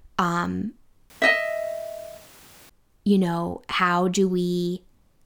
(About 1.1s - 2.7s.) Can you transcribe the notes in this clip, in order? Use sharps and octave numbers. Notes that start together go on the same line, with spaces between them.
D#5 E5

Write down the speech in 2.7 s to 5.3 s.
you know, how do we